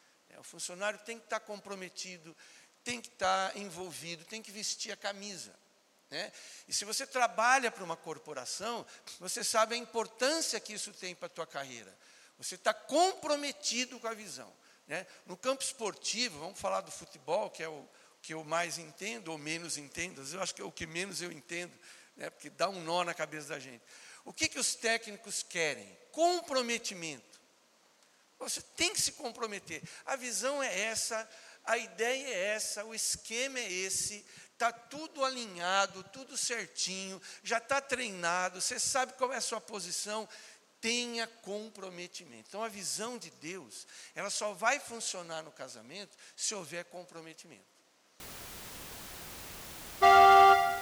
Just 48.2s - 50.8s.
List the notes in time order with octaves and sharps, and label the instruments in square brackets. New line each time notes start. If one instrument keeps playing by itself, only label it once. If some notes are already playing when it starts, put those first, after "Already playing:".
[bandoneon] G4 [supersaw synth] F5